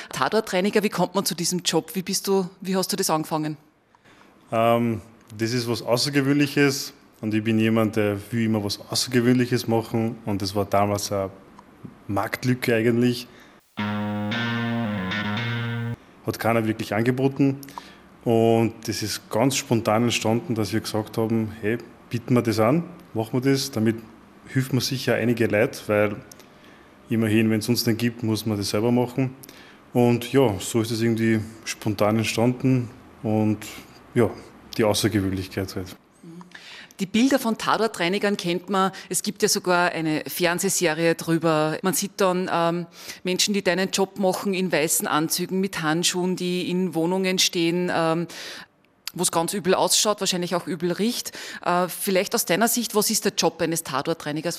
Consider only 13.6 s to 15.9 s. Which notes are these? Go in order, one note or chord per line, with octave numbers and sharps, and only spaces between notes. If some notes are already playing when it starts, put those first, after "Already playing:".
G#2
A#2
G#2
F#2
G#2
G#2
A#2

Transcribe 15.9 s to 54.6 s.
hat keiner wirklich angeboten und das ist ganz spontan entstanden, dass wir gesagt haben, hey, bieten wir das an, machen wir das, damit hilft man sicher einige Leute, weil immerhin, wenn es uns den gibt, muss man das selber machen. Und ja, so ist es irgendwie spontan entstanden und ja, die Außergewöhnlichkeit halt. Die Bilder von Tatortreinigern kennt man. Es gibt ja sogar eine Fernsehserie drüber. Man sieht dann ähm, Menschen, die deinen Job machen in weißen Anzügen mit Handschuhen, die in Wohnungen stehen. Ähm, wo es ganz übel ausschaut, wahrscheinlich auch übel riecht. Äh, vielleicht aus deiner Sicht, was ist der Job eines Tatortreinigers?